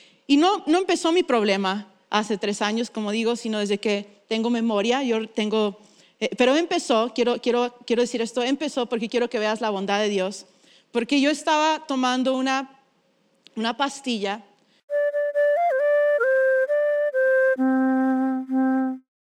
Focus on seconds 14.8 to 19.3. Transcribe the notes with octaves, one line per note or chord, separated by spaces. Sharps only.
D5
D5
D5
F5
C5
D5
A#4
C5
D5
C5
C4
C4